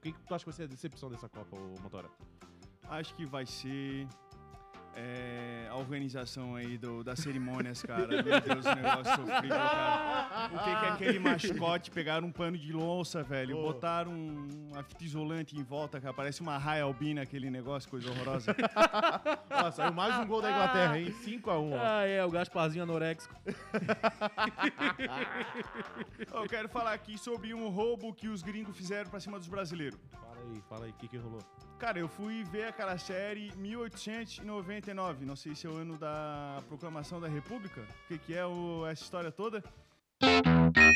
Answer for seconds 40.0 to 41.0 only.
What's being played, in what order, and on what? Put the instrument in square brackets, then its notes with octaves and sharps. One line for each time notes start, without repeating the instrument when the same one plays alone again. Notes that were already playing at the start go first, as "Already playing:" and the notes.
[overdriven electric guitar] C4 A4
E2
[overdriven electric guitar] D#2 [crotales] A#6 D#7